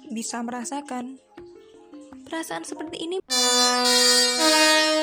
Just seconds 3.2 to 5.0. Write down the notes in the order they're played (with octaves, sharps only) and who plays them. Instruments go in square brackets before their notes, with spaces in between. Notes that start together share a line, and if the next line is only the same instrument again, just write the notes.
[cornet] B3 [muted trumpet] D5
[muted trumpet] A#4
[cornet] D#4 [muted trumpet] G#4